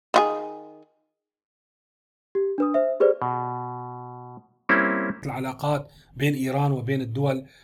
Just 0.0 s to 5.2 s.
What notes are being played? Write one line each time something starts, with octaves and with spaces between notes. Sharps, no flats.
D#3 F4 G#4
G4
D4 B4 D#6
C5 E5
G4 G#4 B4 C5 D5
B2
G3 A#3 C4 C#4 E4